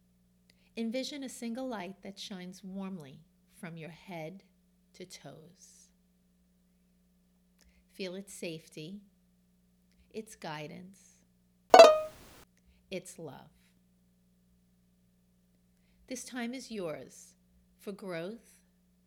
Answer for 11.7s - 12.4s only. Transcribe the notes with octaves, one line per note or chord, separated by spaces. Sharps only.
F#5
E5
D#5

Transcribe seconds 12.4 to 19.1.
its love. This time is yours for growth,